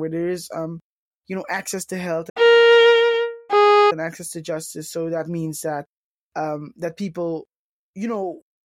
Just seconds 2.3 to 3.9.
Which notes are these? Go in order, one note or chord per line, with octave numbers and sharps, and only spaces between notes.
A#4
G#4